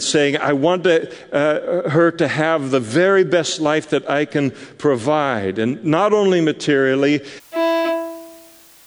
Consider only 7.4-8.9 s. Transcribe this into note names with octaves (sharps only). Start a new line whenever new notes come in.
E4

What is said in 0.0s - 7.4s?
saying, I want to, uh, her to have the very best life that I can provide. And not only materially,